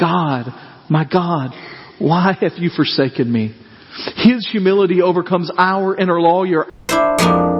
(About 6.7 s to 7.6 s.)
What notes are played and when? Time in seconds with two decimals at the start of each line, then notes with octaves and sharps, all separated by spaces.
6.89 D4 E4 C5
7.18 F2 F3 G#3 A#3 D4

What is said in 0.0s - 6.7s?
God, my God, why have you forsaken me? His humility overcomes our inner lawyer,